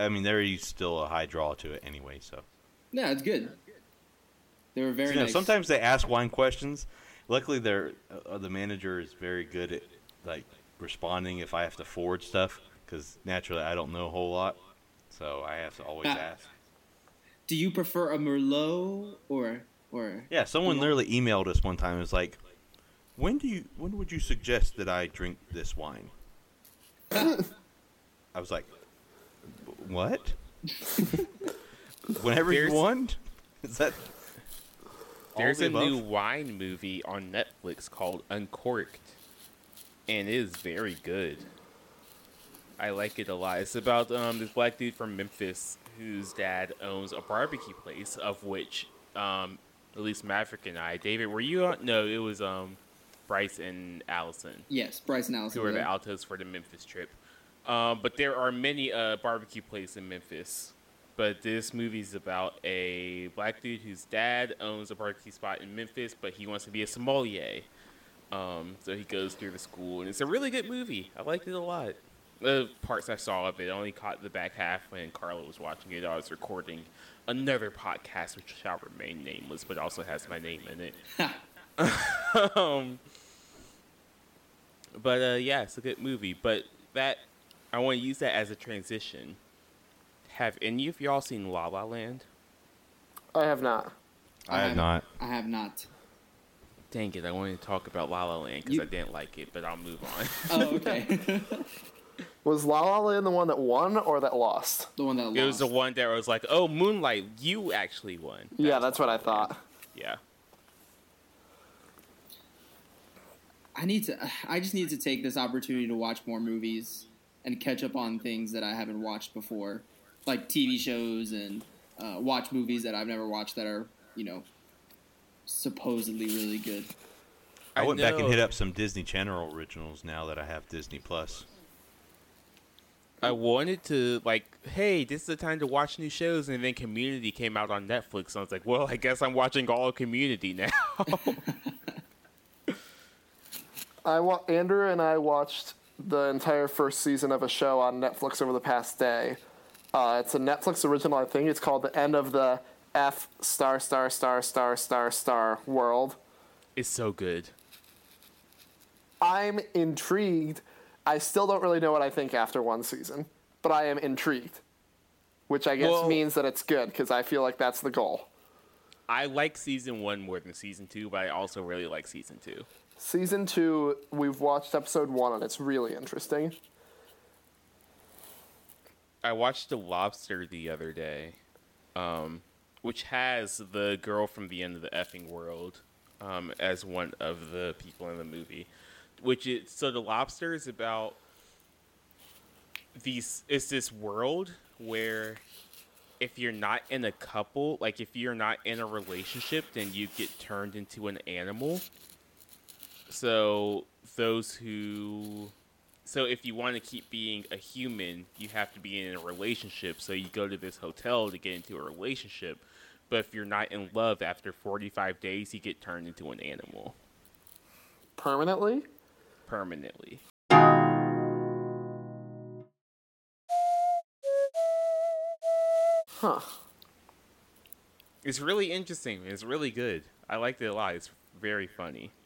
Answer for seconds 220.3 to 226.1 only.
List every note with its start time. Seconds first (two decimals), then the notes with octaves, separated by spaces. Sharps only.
220.50 B2 D#3 G#3 F4 F#4
223.50 F5
224.24 C#5
224.55 E5
225.43 E5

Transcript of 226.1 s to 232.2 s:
Huh. It's really interesting. It's really good. I liked it a lot. It's very funny.